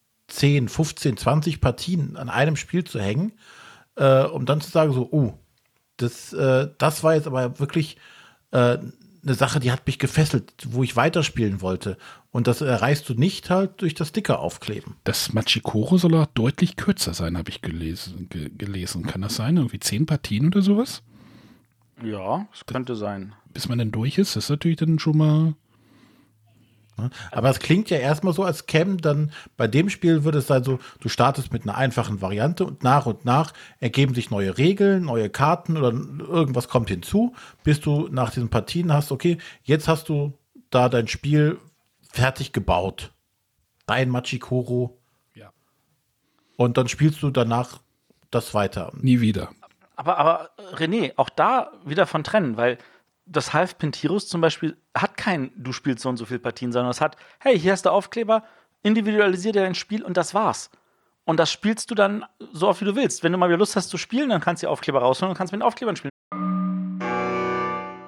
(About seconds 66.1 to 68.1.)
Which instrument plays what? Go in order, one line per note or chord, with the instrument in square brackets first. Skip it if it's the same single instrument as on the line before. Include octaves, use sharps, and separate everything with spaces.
[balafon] F#3 D4
[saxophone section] F#2 B2 [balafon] E4 G#5 [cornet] D5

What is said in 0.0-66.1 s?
10, 15, 20 Partien an einem Spiel zu hängen, äh, um dann zu sagen, so, oh, das, äh, das war jetzt aber wirklich äh, eine Sache, die hat mich gefesselt, wo ich weiterspielen wollte. Und das erreichst du nicht halt durch das Sticker aufkleben. Das Machikoro soll auch deutlich kürzer sein, habe ich gelesen, ge gelesen. Kann das sein? Irgendwie zehn Partien oder sowas? Ja, es könnte sein. Bis man dann durch ist, das ist natürlich dann schon mal aber es klingt ja erstmal so, als käme dann bei dem Spiel würde es sein so, du startest mit einer einfachen Variante und nach und nach ergeben sich neue Regeln, neue Karten oder irgendwas kommt hinzu, bis du nach diesen Partien hast, okay, jetzt hast du da dein Spiel fertig gebaut. Dein Machikoro. Ja. Und dann spielst du danach das weiter. Nie wieder. Aber, aber René, auch da wieder von trennen, weil das Half Pentirus zum Beispiel hat kein, du spielst so und so viele Partien, sondern es hat, hey, hier hast du Aufkleber, individualisier dir dein Spiel und das war's. Und das spielst du dann so oft, wie du willst. Wenn du mal wieder Lust hast zu spielen, dann kannst du die Aufkleber rausholen und kannst mit den Aufklebern spielen.